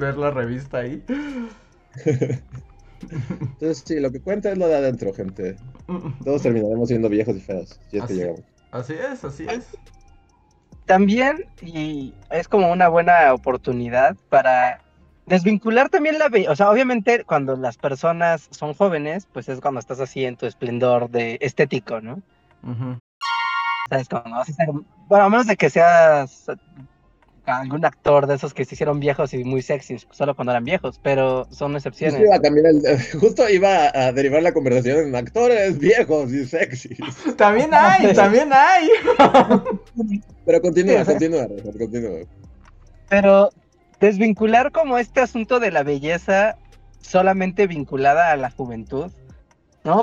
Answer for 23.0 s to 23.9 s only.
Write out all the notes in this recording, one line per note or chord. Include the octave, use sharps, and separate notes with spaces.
A#5 C6 C#6 F6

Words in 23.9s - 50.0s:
¿Sabes? Cuando vas a ser- Bueno, a menos de que seas algún actor de esos que se hicieron viejos y muy sexys, solo cuando eran viejos, pero son Justo excepciones. iba a cambiar el- justo iba a derivar la conversación en actores viejos y sexys. También hay, también hay. Pero continúa, continúa, continúa. Pero desvincular como este asunto de la belleza solamente vinculada a la juventud, ¿no?